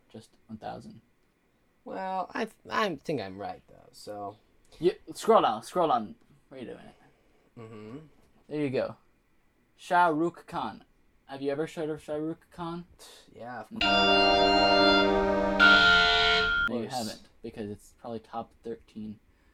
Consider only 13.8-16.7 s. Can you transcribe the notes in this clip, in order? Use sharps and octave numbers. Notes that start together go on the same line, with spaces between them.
G2 G3 D#4 F5
A4 F5 F6 F#6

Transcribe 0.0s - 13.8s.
Just 1,000. Well, I I think I'm right though. So. You scroll down. Scroll down. Wait a minute. Mm-hmm. There you go. Shah Rukh Khan. Have you ever heard of Shah Rukh Khan? Yeah, of course.